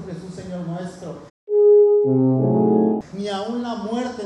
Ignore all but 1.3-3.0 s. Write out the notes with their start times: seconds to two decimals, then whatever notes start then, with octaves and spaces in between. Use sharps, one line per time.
1.50 G#4
2.05 C3
2.38 A2 F#3 A3 D#4 G#4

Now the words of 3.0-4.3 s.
Ni aun la muerte